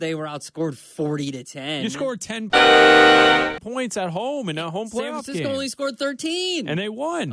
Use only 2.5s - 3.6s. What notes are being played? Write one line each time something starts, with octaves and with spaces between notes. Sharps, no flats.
D#2 C3 D#3 A#4 B4 F#5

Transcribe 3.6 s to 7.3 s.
points at home in a home playoff San Francisco game, only scored thirteen. and they won.